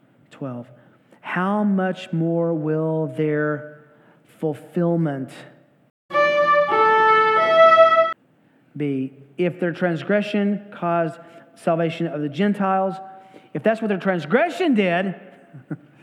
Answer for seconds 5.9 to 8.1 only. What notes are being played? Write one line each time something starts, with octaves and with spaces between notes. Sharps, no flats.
D5
A4
E5